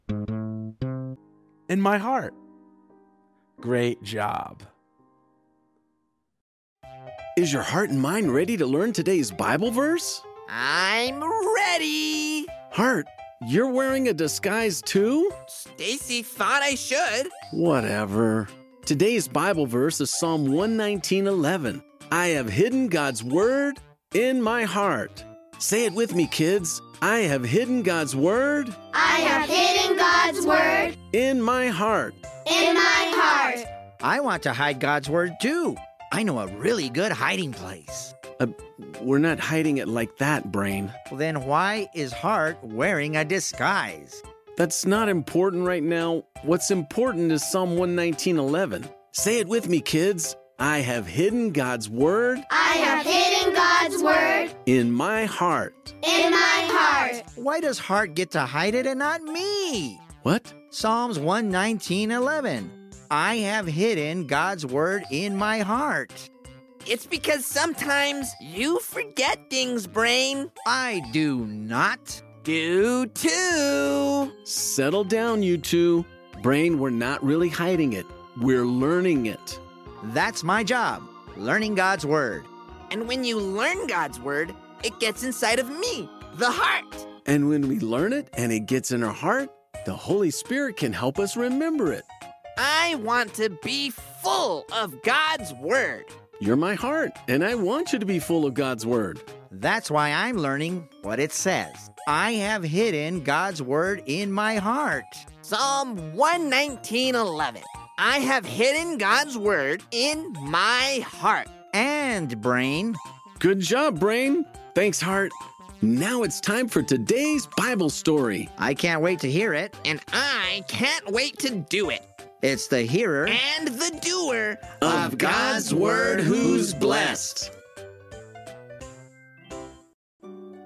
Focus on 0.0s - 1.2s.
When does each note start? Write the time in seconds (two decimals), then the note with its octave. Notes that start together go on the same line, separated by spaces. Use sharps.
0.09 G#2
0.28 A2
0.82 C3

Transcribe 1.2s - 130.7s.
in my heart. Great job. Is your heart and mind ready to learn today's Bible verse? I'm ready. Heart, you're wearing a disguise too? Stacy thought I should. Whatever. Today's Bible verse is Psalm 119:11. I have hidden God's word in my heart. Say it with me, kids. I have hidden God's word I have hidden God's word in my heart. in my heart. I want to hide God's word too. I know a really good hiding place. Uh, we're not hiding it like that, Brain. Well, then why is Heart wearing a disguise? That's not important right now. What's important is Psalm 119:11. Say it with me, kids. I have hidden God's word I have hidden God's word in my heart. in my heart. Why does heart get to hide it and not me? What? Psalms 119:11. I have hidden God's word in my heart. It's because sometimes you forget things, Brain. I do not. Do too. Settle down, you two. Brain, we're not really hiding it. We're learning it. That's my job, learning God's word. And when you learn God's word, it gets inside of me, the heart. And when we learn it and it gets in our heart, the Holy Spirit can help us remember it. I want to be full of God's word. You're my heart, and I want you to be full of God's word. That's why I'm learning what it says. I have hidden God's word in my heart. Psalm 119:11. I have hidden God's word in my heart. And brain, Good job, Brain. Thanks, Heart. Now it's time for today's Bible story. I can't wait to hear it. And I can't wait to do it. It's the hearer. And the doer Of God's word who's blessed.